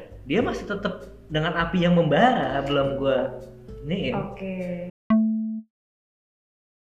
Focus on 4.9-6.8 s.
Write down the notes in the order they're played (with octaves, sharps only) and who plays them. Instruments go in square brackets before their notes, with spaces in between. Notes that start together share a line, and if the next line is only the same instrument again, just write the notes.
[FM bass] A3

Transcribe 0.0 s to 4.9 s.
dia masih tetap dengan api yang membara belum gue iniin Oke.